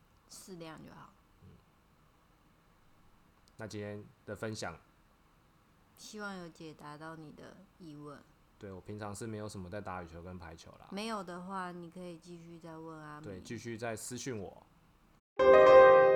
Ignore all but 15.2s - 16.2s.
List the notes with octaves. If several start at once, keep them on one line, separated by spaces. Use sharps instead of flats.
F2 D#3 C4 G4 C5
D#5
C5